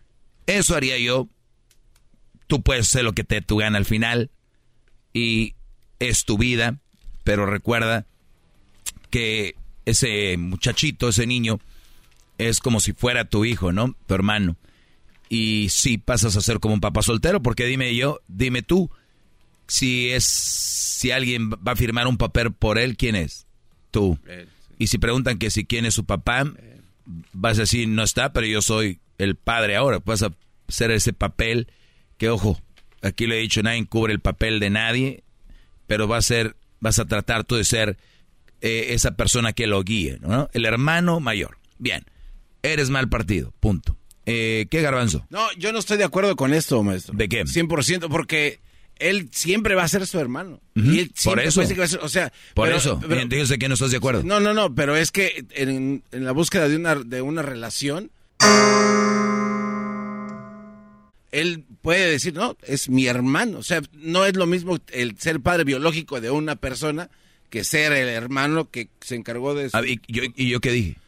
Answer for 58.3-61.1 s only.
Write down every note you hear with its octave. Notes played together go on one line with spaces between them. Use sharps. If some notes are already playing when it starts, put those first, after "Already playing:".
C3 G#3 A5 A#5 D6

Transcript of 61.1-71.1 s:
él puede decir, no, es mi hermano. O sea, no es lo mismo el ser padre biológico de una persona que ser el hermano que se encargó de eso. ¿y, yo, ¿Y yo qué dije?